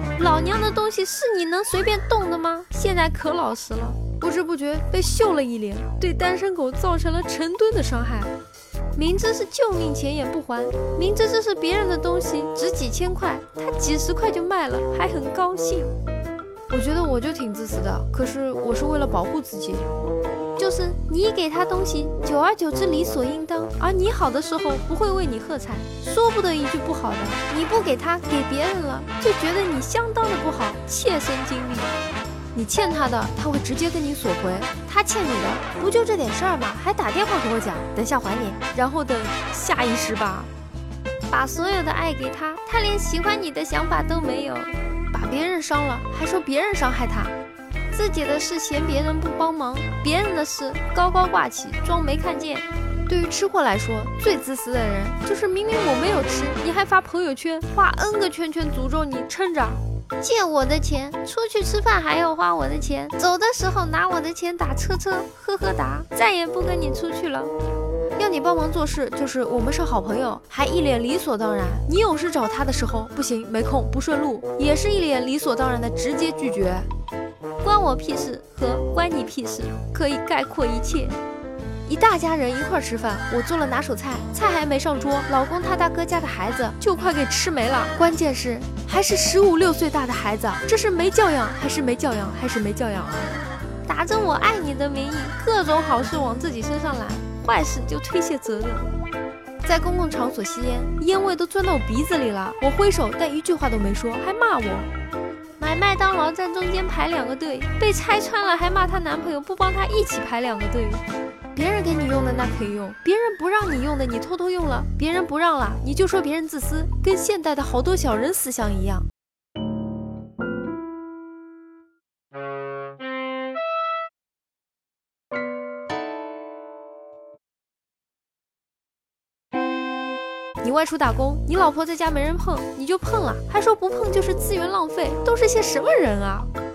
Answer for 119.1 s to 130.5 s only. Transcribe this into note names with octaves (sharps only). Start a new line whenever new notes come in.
D1 A2 D#4 F#7
A#1 A2 C4 B4 F6
E4
C#3
C4
E5
B3 D5 C6 F6 B6 C#7
D#4 E4 A4 F#5 A5 B5
C4 E4 C5 F#5 G5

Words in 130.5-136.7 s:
你外出打工，你老婆在家没人碰，你就碰了，还说不碰就是资源浪费，都是些什么人啊？